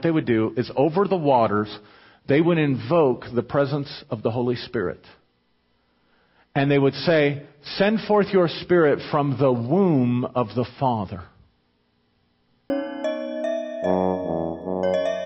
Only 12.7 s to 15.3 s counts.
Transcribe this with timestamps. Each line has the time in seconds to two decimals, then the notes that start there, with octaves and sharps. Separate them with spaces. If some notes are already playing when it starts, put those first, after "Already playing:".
Already playing: B3 C#4 D#4 C#5
13.04 D#5
13.44 E5
13.84 F#2 D#5
14.24 E2
14.65 F#2
14.83 C#5
14.94 D#5
15.05 E5